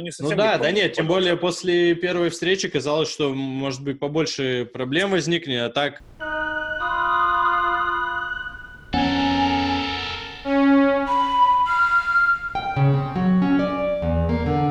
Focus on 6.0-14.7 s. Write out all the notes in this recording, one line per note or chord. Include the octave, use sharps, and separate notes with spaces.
D#4 F#6
F4 B5 D#6
F2 B3 C#4 A4 A#4 F#5 G#5
C#4
B5
F6
G5
C#3
C4
F#3
C#4
D5
E2
A#3
D3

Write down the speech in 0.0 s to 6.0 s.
не совсем ну да, да нет, тем более после первой встречи казалось, что, может быть, побольше проблем возникнет, а так